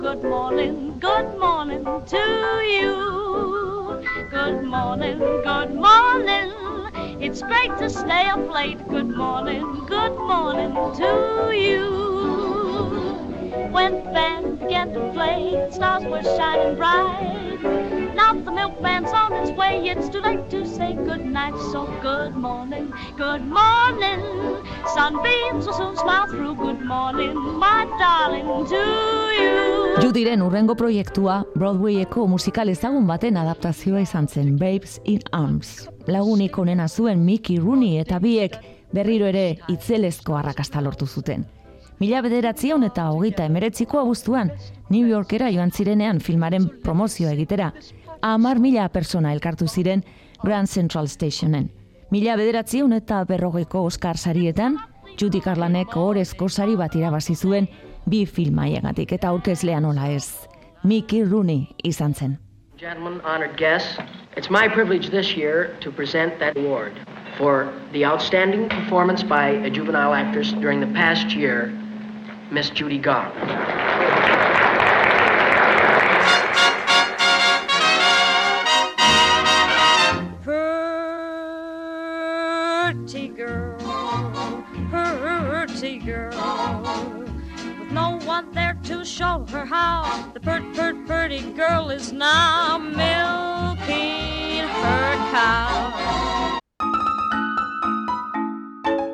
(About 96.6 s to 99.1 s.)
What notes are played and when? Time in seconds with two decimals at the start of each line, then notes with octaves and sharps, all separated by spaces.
96.80 A3 C#4 E4 D#6
96.94 E6
97.00 D#6
97.06 E6
97.18 D#6
97.31 A3 C#4 E4 F#6
97.57 E6
97.82 A3 C#4 E4 D#6
98.08 B5
98.34 A3 C#4 E4
98.84 C#4 E4 A4 C#5 A5
98.98 G#5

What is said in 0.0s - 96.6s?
Good morning, good morning to you. Good morning, good morning. It's great to stay up late. Good morning, good morning to you. When the band began to play, stars were shining bright. Now the milkman's on its way, it's too late to say good night. So good morning, good morning. Sunbeams will soon smile through. Good morning, my darling, to you. Judiren urrengo proiektua Broadwayeko musikal ezagun baten adaptazioa izan zen Babes in Arms. Lagunik onena zuen Mickey Rooney eta biek berriro ere itzelezko arrakasta lortu zuten. Mila bederatzion eta hogeita emeretziko abuztuan, New Yorkera joan zirenean filmaren promozioa egitera, amar mila persona elkartu ziren Grand Central Stationen. Mila bederatzion eta berrogeiko Oscar sarietan, Judy Garlanek ohorezko sari bat irabazi zuen bi filmaiagatik eta aurkezlea nola ez. Mickey Rooney izan zen. Gentlemen, honored guests, it's my privilege this year to present that award for the outstanding performance by a juvenile actress during the past year, Miss Judy Garland. Pretty girl, with no one there to show her how. The pert, pert, pretty girl is now milking her cow.